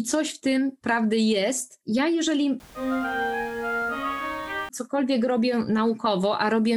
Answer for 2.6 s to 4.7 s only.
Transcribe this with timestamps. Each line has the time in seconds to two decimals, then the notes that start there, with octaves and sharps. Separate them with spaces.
2.76 C4 D#5
2.91 F5
3.04 A#3 G5
3.33 G#5
3.62 F5
3.90 C#4 D#5
4.04 C#5
4.19 D#4
4.48 G4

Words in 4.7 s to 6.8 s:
cokolwiek robię naukowo, a robię